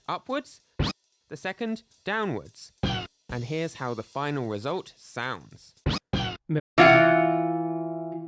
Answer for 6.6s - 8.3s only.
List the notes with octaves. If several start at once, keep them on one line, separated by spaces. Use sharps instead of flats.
E3 F4 F#5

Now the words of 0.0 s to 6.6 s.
upwards, the second downwards. And here's how the final result sounds. Me